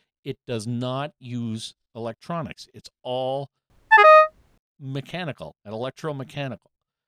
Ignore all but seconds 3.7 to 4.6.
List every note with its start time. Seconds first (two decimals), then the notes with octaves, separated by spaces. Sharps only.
3.92 A5
3.98 G#4
4.04 D#5